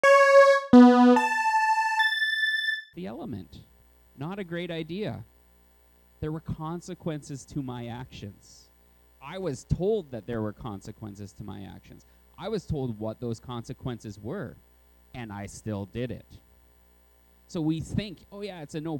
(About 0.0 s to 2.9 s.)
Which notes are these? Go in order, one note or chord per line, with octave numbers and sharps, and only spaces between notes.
C#5
B3
A5
A6